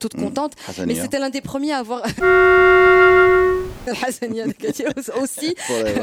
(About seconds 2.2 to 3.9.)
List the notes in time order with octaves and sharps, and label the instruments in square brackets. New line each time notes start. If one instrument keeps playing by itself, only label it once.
[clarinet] F#4 [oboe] F5